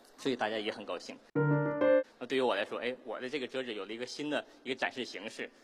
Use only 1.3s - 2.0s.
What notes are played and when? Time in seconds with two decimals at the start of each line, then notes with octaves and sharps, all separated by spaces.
1.35 D3 A#4
1.51 D4
1.65 D4
1.81 D4 C5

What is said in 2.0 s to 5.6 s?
那对于我来说，哎，我的这个折纸有了一个新的一个展示形式，